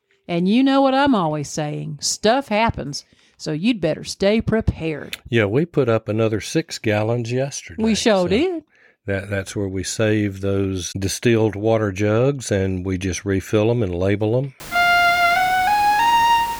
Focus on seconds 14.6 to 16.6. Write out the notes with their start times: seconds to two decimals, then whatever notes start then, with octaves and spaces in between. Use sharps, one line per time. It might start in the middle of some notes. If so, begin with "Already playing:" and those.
14.73 F5
15.36 F#5
15.68 G#5
15.99 A#5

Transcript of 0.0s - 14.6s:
And you know what I'm always saying stuff happens. So you'd better stay prepared. Yeah, we put up another six gallons yesterday. We sure so did. That that's where we save those distilled water jugs and we just refill them and label them.